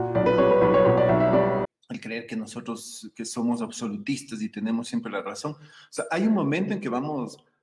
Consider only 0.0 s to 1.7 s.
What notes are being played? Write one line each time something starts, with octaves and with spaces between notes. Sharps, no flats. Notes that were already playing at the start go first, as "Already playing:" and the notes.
Already playing: A#2 F#4
B1 D5
B4
G3 C#5
B4
B1 B4
C#5
B2 C#5
D5
B1 E5
E5
G3 D5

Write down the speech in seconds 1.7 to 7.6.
el creer que nosotros que somos absolutistas y tenemos siempre la razón. O sea, hay un momento en que vamos